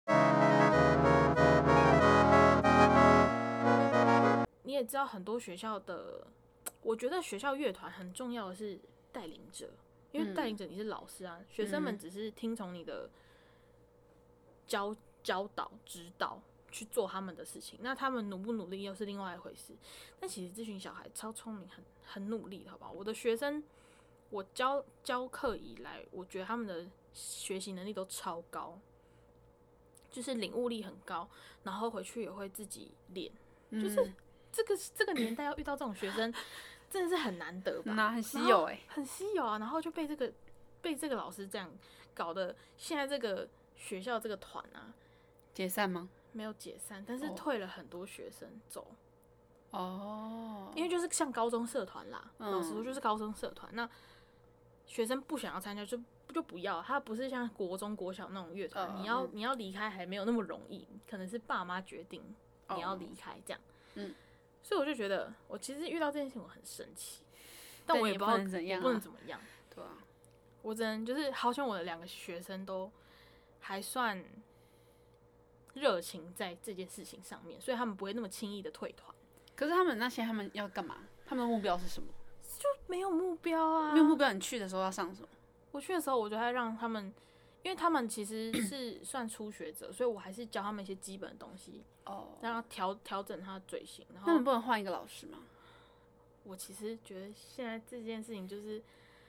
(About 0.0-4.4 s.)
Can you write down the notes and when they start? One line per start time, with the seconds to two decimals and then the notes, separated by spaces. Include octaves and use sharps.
0.08 C#3 E3 G#3 D#4 C#5 E5
0.41 E5
0.50 D#5
0.59 C#5 E5
0.71 D#2 C#3 E3 B4 D#5
1.04 A#4 C#5
1.35 D#2 C#3 E3 B4 D#5
1.67 A#4 C#5
1.76 G#5
1.84 G5
1.91 E5
1.99 E2 B2 G#3 C#4 B4 D#5
2.31 C#5 E5
2.63 E2 B2 G#3 C#4 D#5 G5
2.80 G#5
2.88 G5
2.95 C#5 E5
3.27 A#2 A#3 C#4
3.65 B4
3.79 C#5
3.91 A#2 A#3 C#4 B4 D#5
4.07 A#4 C#5
4.23 G#4 B4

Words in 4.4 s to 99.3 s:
你也知道，很多学校的，我觉得学校乐团很重要的是带领者，因为带领者你是老师啊，学生们只是听从你的教教导、指导去做他们的事情。那他们努不努力又是另外一回事。但其实这群小孩超聪明，很很努力，好不好？我的学生。我教教课以来，我觉得他们的学习能力都超高，就是领悟力很高，然后回去也会自己练。就是这个这个年代要遇到这种学生，真的是很难得吧？那很稀有哎，很稀有啊！然后就被这个被这个老师这样搞得，现在这个学校这个团啊，解散吗？没有解散，但是退了很多学生走。哦，因为就是像高中社团啦，老实说就是高中社团那。学生不想要参加，就就不要。他不是像国中、国小那种乐团，你要你要离开还没有那么容易，可能是爸妈决定你要离开这样。嗯，所以我就觉得，我其实遇到这件事情我很生气，但我也不知道怎样，不能怎么样。对啊，我只能就是好像我的两个学生都还算热情在这件事情上面，所以他们不会那么轻易的退团。可是他们那些他们要干嘛？他们的目标是什么？就没有目标啊！没有目标，你去的时候要上什么？我去的时候，我就还让他们，因为他们其实是 算初学者，所以我还是教他们一些基本的东西哦，让他调调整他的嘴型。然后，那你不能换一个老师吗？我其实觉得现在这件事情就是